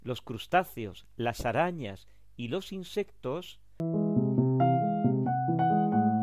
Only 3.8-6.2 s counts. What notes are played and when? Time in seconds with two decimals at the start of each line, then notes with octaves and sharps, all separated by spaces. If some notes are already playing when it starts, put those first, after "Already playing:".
Already playing: E3 E5
3.93 G#3
4.16 C3
4.38 C3
4.60 E3 F5
4.81 G#3
5.04 C3
5.26 C3 F#5
5.48 E3
5.59 F#5
5.70 G#3
5.92 A2 F#5